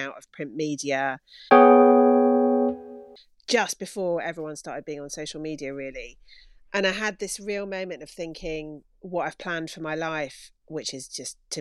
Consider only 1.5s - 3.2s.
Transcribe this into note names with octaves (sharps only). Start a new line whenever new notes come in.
B3 G#4 C#5 G5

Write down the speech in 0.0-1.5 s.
out of print media